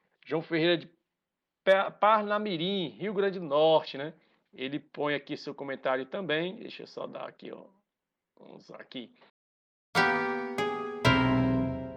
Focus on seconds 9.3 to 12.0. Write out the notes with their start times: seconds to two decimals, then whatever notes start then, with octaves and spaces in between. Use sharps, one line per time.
9.95 A#3 B3 G4
10.58 G#4
11.05 E1 B1 C3 E4 A#4 C5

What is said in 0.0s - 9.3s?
João Ferreira de Parnamirim, Rio Grande do Norte, né? Ele põe aqui seu comentário também. Deixa eu só dar aqui, ó. Vamos aqui.